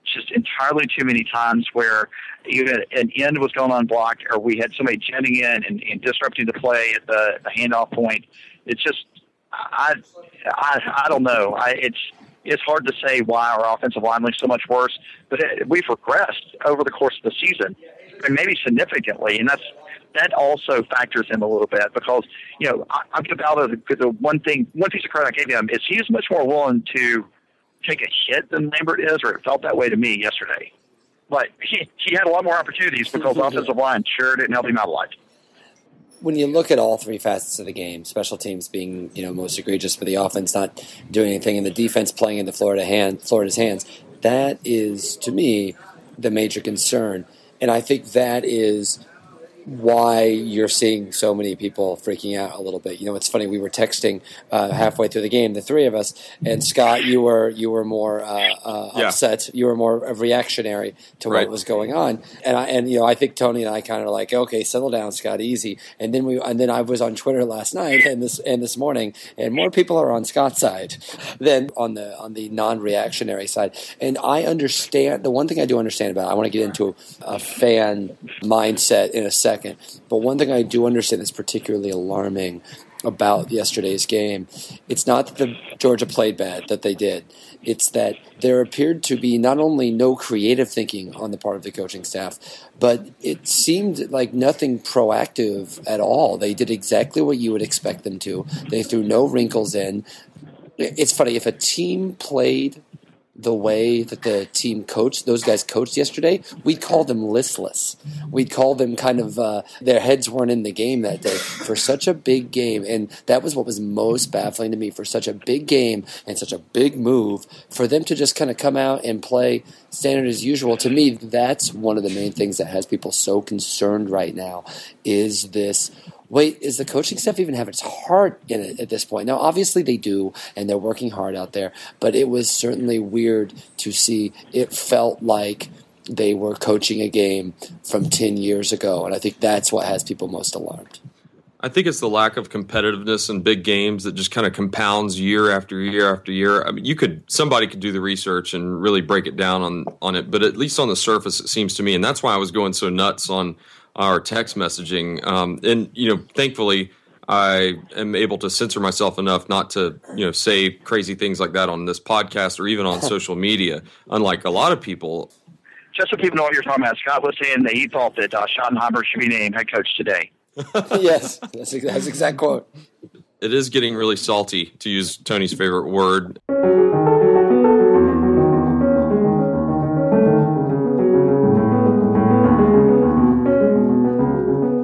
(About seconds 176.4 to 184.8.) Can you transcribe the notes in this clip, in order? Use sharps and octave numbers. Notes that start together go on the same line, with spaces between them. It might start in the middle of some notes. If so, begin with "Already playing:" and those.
C#4
F#3
G#4
D#3
A4
F#3
F#4
B3
A4
F#3
E2
E2
F#3
D#3
E2
E2
C#4
D#2
G#3
D#3
C#4
D#2
D#3
D#3
C#4
A3
D#3
D#3
C#3
C#3
B3
F#3
C#3
C#3
A2
A2
B3
G#3
A2
A2
B3
D#2
G#3
C#3
B3
D#2
B2
B2
C#4
G#3
B2
B2
B3
C#2
F#3
C#3
B3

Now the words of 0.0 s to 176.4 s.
just entirely too many times where either an end was going unblocked or we had somebody jetting in and, and disrupting the play at the, the handoff point. It's just, I, I, I don't know. I, it's, it's hard to say why our offensive line looks so much worse, but it, we've regressed over the course of the season, and maybe significantly, and that's that also factors in a little bit because you know I, I'm about the, the one thing, one piece of credit I gave him is he's much more willing to take a hit than Lambert is, or it felt that way to me yesterday. But he, he had a lot more opportunities because offensive line sure didn't help him out a lot. When you look at all three facets of the game, special teams being you know most egregious, but the offense not doing anything, and the defense playing into Florida hand, Florida's hands, that is to me the major concern. And I think that is why you're seeing so many people freaking out a little bit. You know, it's funny. We were texting uh, halfway through the game, the three of us, and Scott, you were you were more uh, uh, yeah. upset. You were more reactionary to right. what was going on, and I and you know I think Tony and I kind of like, okay, settle down, Scott, easy. And then we and then I was on Twitter last night and this and this morning, and more people are on Scott's side than on the on the non-reactionary side. And I understand the one thing I do understand about. It, I want to get into a fan mindset in a second second. But one thing I do understand that's particularly alarming about yesterday's game. It's not that the Georgia played bad, that they did. It's that there appeared to be not only no creative thinking on the part of the coaching staff, but it seemed like nothing proactive at all. They did exactly what you would expect them to. They threw no wrinkles in. It's funny, if a team played the way that the team coached, those guys coached yesterday, we'd call them listless. We'd call them kind of, uh, their heads weren't in the game that day for such a big game. And that was what was most baffling to me for such a big game and such a big move for them to just kind of come out and play standard as usual. To me, that's one of the main things that has people so concerned right now is this wait, is the coaching staff even have its heart in it at this point? Now, obviously they do, and they're working hard out there, but it was certainly weird to see. It felt like they were coaching a game from 10 years ago, and I think that's what has people most alarmed. I think it's the lack of competitiveness in big games that just kind of compounds year after year after year. I mean, you could somebody could do the research and really break it down on on it, but at least on the surface, it seems to me, and that's why I was going so nuts on our text messaging. Um, and you know, thankfully, I am able to censor myself enough not to you know say crazy things like that on this podcast or even on social media. Unlike a lot of people. Just so people know what you're talking about, Scott was saying that he thought that uh, Schottenheimer should be named head coach today. yes, that's, that's exact quote. It is getting really salty, to use Tony's favorite word.